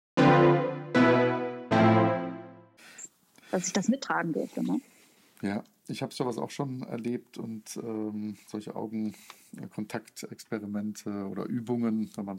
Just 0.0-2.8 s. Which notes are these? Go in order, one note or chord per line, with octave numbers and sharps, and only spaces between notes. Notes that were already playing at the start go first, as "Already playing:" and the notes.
D3 F3 C4 F4 B4
B2 B3 E4 B4
A2 F3 C4 E4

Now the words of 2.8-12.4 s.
dass ich das mittragen durfte. Ne? Ja, ich habe sowas auch schon erlebt und ähm, solche Augenkontaktexperimente oder Übungen, wenn man